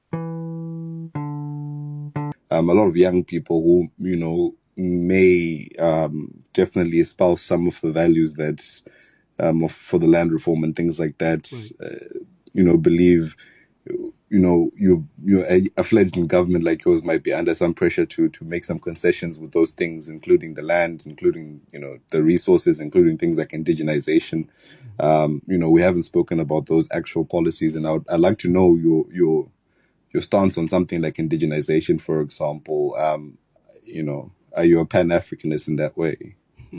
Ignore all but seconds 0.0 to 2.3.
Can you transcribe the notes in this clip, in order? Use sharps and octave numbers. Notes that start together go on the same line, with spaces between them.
E3
D3
D3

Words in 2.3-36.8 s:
um, a lot of young people who, you know, may, um, definitely espouse some of the values that, um, of, for the land reform and things like that, uh, you know, believe, you know, you, you, a, a fledgling government like yours might be under some pressure to, to make some concessions with those things, including the land, including, you know, the resources, including things like indigenization. Um, you know, we haven't spoken about those actual policies and I would, I'd like to know your, your, your stance on something like indigenization, for example. Um, you know, are you a Pan-Africanist in that way?